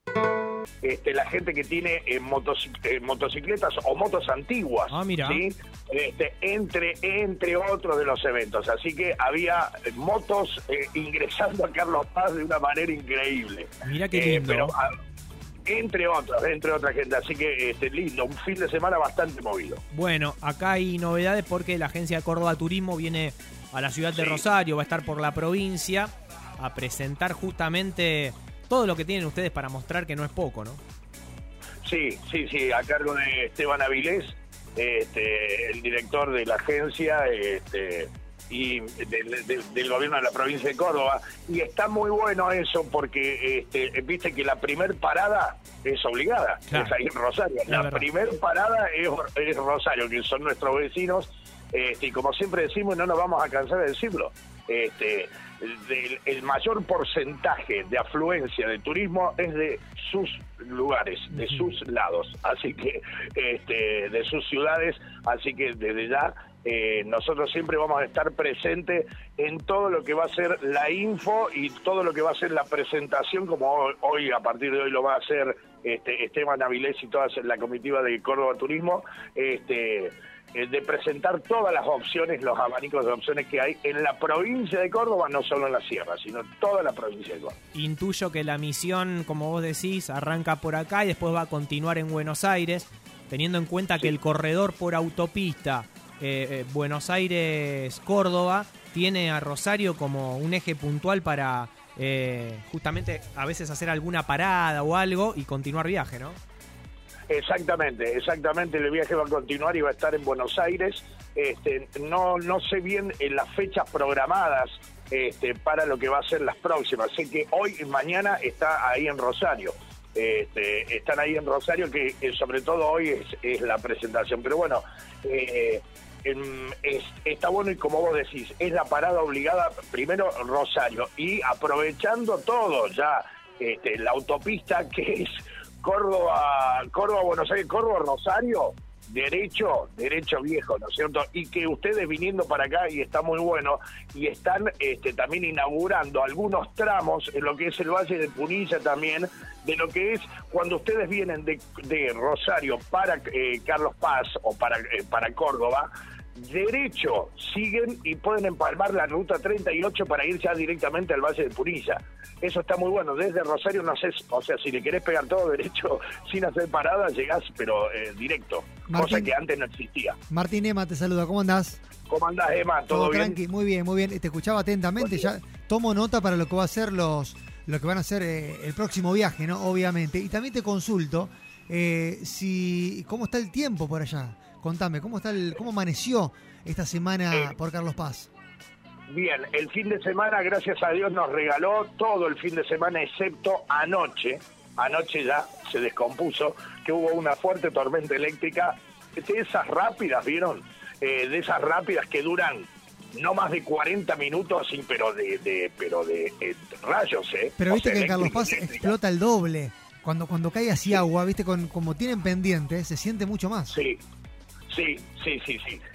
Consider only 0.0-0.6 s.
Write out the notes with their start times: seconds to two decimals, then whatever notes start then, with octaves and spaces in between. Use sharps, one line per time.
0.07 B4
0.15 A3
0.24 B4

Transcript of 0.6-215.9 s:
este, la gente que tiene eh, motos- eh, motocicletas o motos antiguas, Ah, mira. ¿sí? Este, entre entre otros de los eventos. Así que había motos eh, ingresando a Carlos Paz de una manera increíble. Mira qué Eh, lindo. pero, entre otros, entre otra gente. Así que este, lindo, un fin de semana bastante movido. Bueno, acá hay novedades porque la agencia de Córdoba Turismo viene a la ciudad de Sí. Rosario, va a estar por la provincia a presentar justamente todo lo que tienen ustedes para mostrar que no es poco, ¿no? Sí, sí, sí, a cargo de Esteban Avilés, este, el director de la agencia este, y del, del- del gobierno de la provincia de Córdoba. Y está muy bueno eso porque este, viste que la primer parada es obligada, Claro. es ahí en Rosario. La verdad. primer parada es, es Rosario, que son nuestros vecinos. Este, y como siempre decimos, y no nos vamos a cansar de decirlo, este, del- el mayor porcentaje de afluencia de turismo es de sus lugares, de sus lados, así que este, de sus ciudades, así que desde ya eh, nosotros siempre vamos a estar presentes en todo lo que va a ser la info y todo lo que va a ser la presentación, como hoy, hoy, a partir de hoy lo va a hacer este, Esteban Avilés y toda la comitiva de Córdoba Turismo, este, eh, de presentar todas las opciones, los abanicos de opciones que hay en la provincia de Córdoba, no solo en la sierra, sino en toda la provincia de Córdoba. Intuyo que la misión, como vos decís, arranca por acá y después va a continuar en Buenos Aires, teniendo en cuenta que el corredor por autopista eh, eh, Buenos Aires-Córdoba tiene a Rosario como un eje puntual para eh, justamente a veces hacer alguna parada o algo y continuar viaje, ¿no? Exactamente, exactamente. El viaje va a continuar y va a estar en Buenos Aires. Este, no, no sé bien en las fechas programadas este, para lo que va a ser las próximas. Sé que hoy y mañana está ahí en Rosario. Este, están ahí en Rosario, que sobre todo hoy es, la presentación. Pero bueno, es- está bueno y como vos decís, es la parada obligada primero Rosario y aprovechando todo ya este, la autopista que es Córdoba, Córdoba, Buenos Aires, Córdoba, Rosario, derecho, derecho viejo, ¿no es cierto? Y que ustedes viniendo para acá, y está muy bueno, y están este, también inaugurando algunos tramos en lo que es el Valle de Punilla también, de lo que es cuando ustedes vienen de, de Rosario para eh, Carlos Paz o para, eh, para Córdoba, derecho siguen y pueden empalmar la ruta 38 para ir ya directamente al Valle de Punilla. Eso está muy bueno. Desde Rosario no sé, o sea, si le querés pegar todo derecho sin hacer parada, llegás, pero eh, directo, cosa Martín. que antes no existía. Martín Emma te saluda, ¿cómo andás? ¿Cómo andás, Emma? ¿Todo, Todo bien? tranqui, muy bien, muy bien. Te escuchaba atentamente, ya tomo nota para lo que va a ser los lo que van a hacer eh, el próximo viaje, ¿no? Obviamente. Y también te consulto eh, si cómo está el tiempo por allá. Contame, ¿cómo está el, cómo amaneció esta semana Eh, por Carlos Paz? Bien, el fin de semana, gracias a Dios, nos regaló todo el fin de semana, excepto anoche. Anoche ya se descompuso, que hubo una fuerte tormenta eléctrica, de esas rápidas, ¿vieron? Eh, de esas rápidas que duran no más de 40 minutos, sí, pero de, de pero de eh, rayos, ¿eh? Pero O viste sea, que en Carlos Paz eléctrica. explota el doble. Cuando, cuando cae así agua, viste, con, como tienen pendiente, se siente mucho más. Sí, sí, sí, sí, sí.